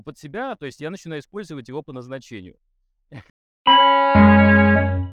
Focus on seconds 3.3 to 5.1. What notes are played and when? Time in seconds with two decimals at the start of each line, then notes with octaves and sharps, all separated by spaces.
3.67 C#4 B5
4.15 F#2 G#3